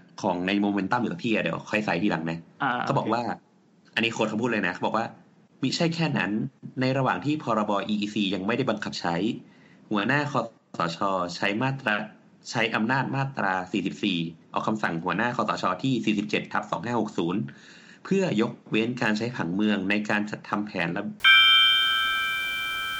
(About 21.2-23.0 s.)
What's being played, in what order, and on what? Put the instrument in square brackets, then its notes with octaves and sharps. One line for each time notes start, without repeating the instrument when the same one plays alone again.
[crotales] E6 F#6 G6 C#7 D7 G7